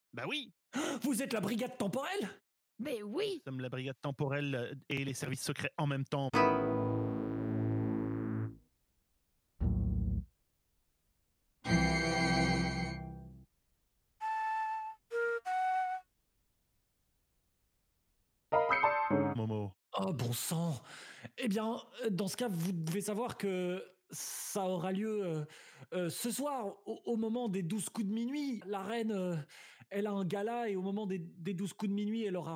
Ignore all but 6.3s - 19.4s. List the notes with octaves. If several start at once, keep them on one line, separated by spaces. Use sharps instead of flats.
A1 A2 D#3 B3 E4
A#1 D#2 A2 F#3
C2 E3 F3 G5 C7 C#7
A5
A#4
F#5
A#4 D#5 F5 B5
B5 D#6 E6 G6 C7 C#7
D5 A5 C6
G#2 D3 C#4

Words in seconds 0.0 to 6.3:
Bah oui Vous êtes la brigade temporelle? Mais oui Nous sommes la brigade temporelle euh, et les services secrets en même temps,